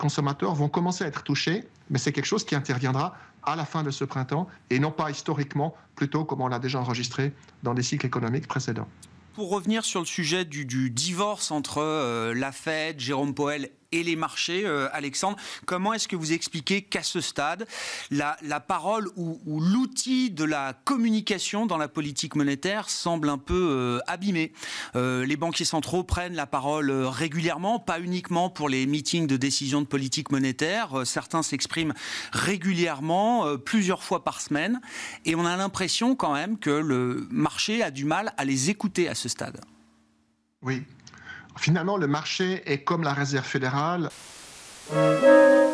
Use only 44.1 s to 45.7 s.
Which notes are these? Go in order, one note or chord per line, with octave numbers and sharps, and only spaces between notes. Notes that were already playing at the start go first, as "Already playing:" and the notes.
D#3 C#5 E5
C4 D#4 C#5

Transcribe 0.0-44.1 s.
consommateurs vont commencer à être touchés, mais c'est quelque chose qui interviendra à la fin de ce printemps et non pas historiquement, plutôt comme on l'a déjà enregistré dans des cycles économiques précédents. Pour revenir sur le sujet du, divorce entre euh, la Fed, Jérôme Powell et les marchés. Euh, Alexandre, comment est-ce que vous expliquez qu'à ce stade, la, parole ou, l'outil de la communication dans la politique monétaire semble un peu euh, abîmé? Euh, Les banquiers centraux prennent la parole régulièrement, pas uniquement pour les meetings de décision de politique monétaire. certains s'expriment régulièrement, plusieurs fois par semaine, et on a l'impression quand même que le marché a du mal à les écouter à ce stade. Oui, Finalement, le marché est comme la Réserve fédérale.